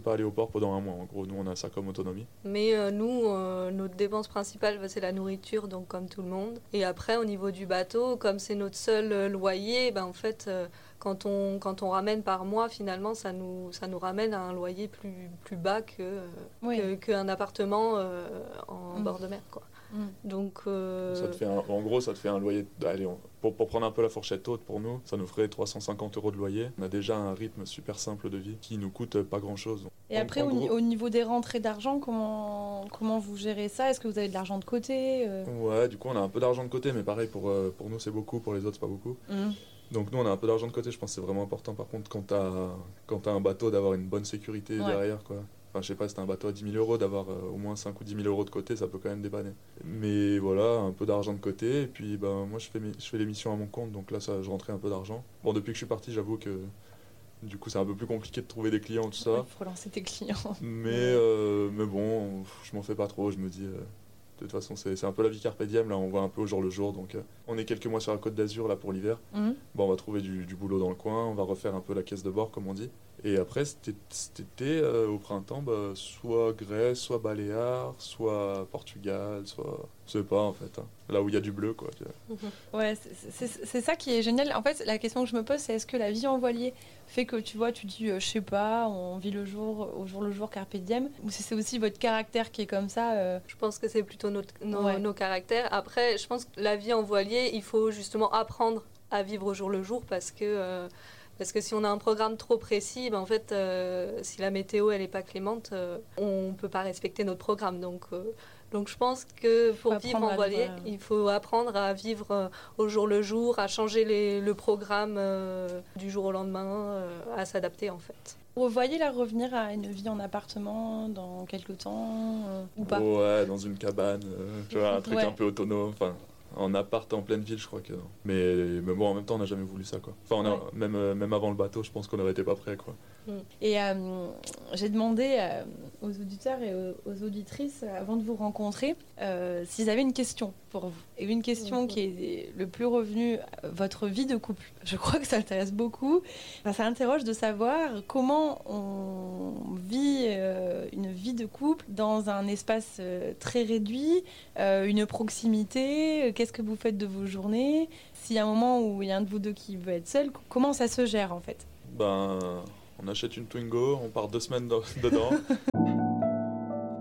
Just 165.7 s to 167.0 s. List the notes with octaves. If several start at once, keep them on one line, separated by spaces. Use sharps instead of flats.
A2 F3 A#3 D4 F#5
F#5
E5
D5